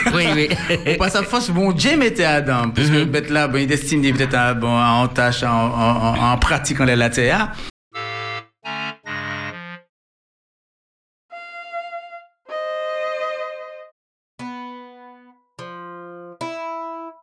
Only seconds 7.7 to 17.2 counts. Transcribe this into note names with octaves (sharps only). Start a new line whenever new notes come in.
A2 G4 A4 F5 E6
D3 A3 C#4 G#5 A#5
G2 C#3 G#3 D4 A#6
F3
F5
C5 D#5
B3
F3
E4